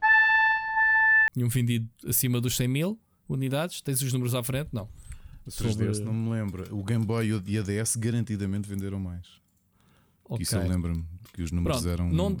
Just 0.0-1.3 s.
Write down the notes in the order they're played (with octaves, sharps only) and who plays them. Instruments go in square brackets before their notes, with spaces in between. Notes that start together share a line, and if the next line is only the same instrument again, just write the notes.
[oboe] A5
A5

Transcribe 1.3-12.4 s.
tinham vendido acima dos 100 mil unidades. Tens os números à frente? Não. O 3DS Sobre... não me lembro. O Game Boy e a DS garantidamente venderam mais. Okay. Isso eu lembro-me que os números Pronto, eram não...